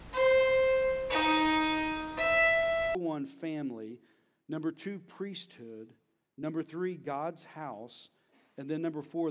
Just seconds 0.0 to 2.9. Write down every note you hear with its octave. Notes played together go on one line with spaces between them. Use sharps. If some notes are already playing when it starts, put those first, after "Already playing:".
C5
D#4
E5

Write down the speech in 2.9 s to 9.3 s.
one, family, number two, priesthood, number three, God's house, and then number four,